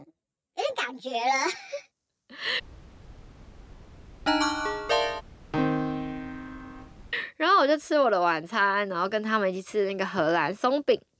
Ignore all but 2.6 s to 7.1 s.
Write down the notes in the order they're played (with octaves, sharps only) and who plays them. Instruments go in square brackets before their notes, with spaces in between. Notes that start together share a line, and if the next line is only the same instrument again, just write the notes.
[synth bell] D4 D#4 D#5 A5 A#5
A5 C#6 D6 F6 F#6
G#4
A#4 D5 E5 F5 A5 C6
[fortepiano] D#3 C4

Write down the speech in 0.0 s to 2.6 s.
有点感觉了，